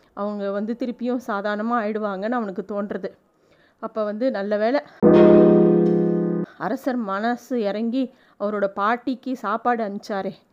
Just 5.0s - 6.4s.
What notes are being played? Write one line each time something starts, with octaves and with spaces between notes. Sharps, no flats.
F3 G#3 B3 D#4 G4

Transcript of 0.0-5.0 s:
அவங்க வந்து திருப்பியும் சாதாரணமாக ஆயிடுவாங்கன்னு அவனுக்கு தோன்றுறது. அப்போ வந்து நல்ல வேளை